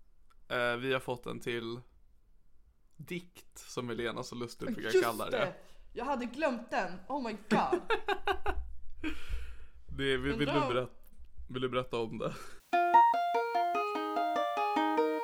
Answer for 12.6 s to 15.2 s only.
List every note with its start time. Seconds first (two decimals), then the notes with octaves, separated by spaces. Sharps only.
12.73 F4
12.94 A#5
13.14 F5
13.34 A#4
13.55 F4
13.75 G#4
13.95 D#4
14.16 F5
14.36 D5
14.57 G#4
14.76 D#4
14.97 A#4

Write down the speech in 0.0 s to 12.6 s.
eh, vi har fått en till dikt som Elena så lustigt brukar kalla det. Jag hade glömt den! Oh my god! det vill, vill, du berätta, vill du berätta om det?